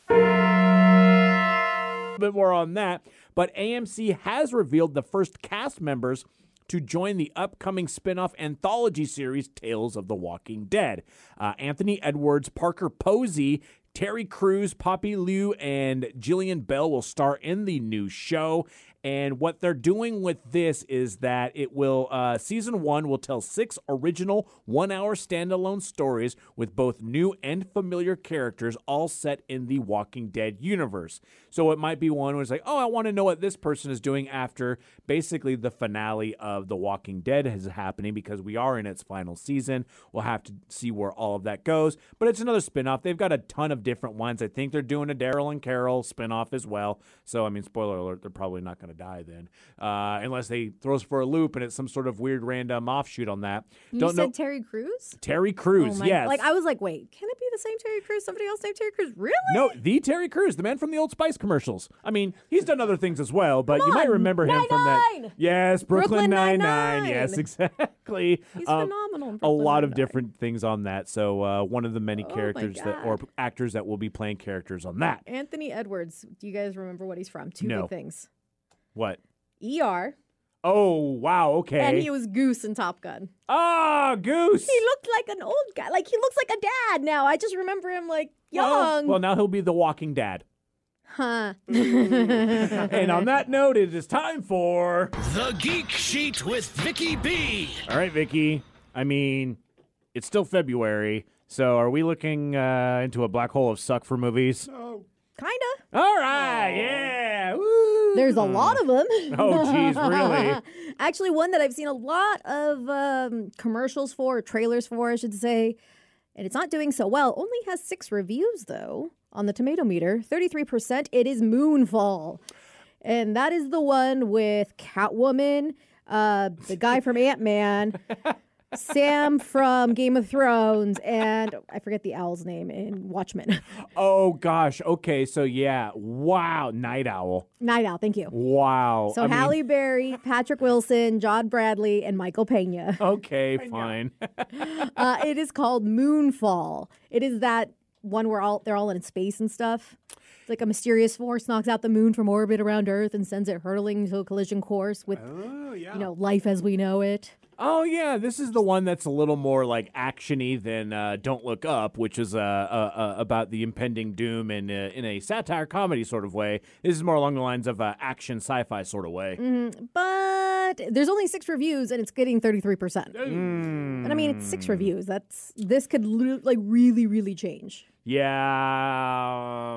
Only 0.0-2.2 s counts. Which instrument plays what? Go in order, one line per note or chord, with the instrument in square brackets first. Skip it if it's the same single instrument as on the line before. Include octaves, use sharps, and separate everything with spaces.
[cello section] F#3 [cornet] F4 [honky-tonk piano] A#4 [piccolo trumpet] E5